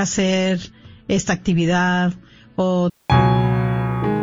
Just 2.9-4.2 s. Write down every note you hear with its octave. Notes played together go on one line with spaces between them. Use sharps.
C#2 B2 F#3 G#5
D#3 G#3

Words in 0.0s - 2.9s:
hacer esta actividad o